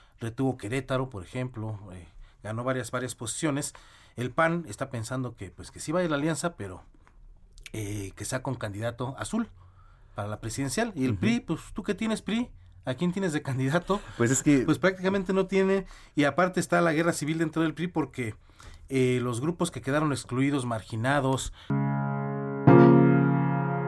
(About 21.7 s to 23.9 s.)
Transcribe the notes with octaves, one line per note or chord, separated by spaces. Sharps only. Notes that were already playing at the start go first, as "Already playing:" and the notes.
Already playing: C#3 G#3
C#3 F3 A#3